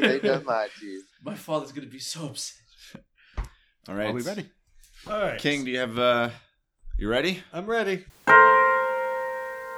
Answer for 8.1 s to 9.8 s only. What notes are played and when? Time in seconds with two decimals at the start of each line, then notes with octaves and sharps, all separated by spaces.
8.27 A#4 C5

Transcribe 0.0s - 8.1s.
They done lied to you. My father's going to be so upset. All right. Are we ready? All right, King, do you have uh you ready? I'm ready.